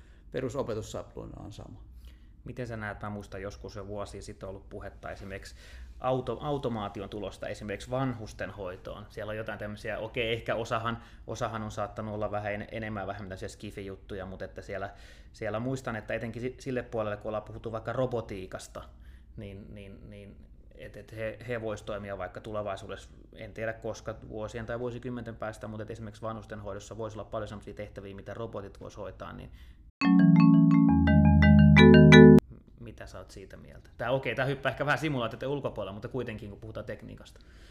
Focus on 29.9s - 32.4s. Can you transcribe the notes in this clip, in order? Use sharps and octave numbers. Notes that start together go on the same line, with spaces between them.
F#3 A3 C#4
E3
A3 C#4
E3
A3 C#4
E2
D#3 G#3
E2
D#3 G#3
D#3
G#3 B3 F#4 A4
D#3
G#3 B3 F#4 A4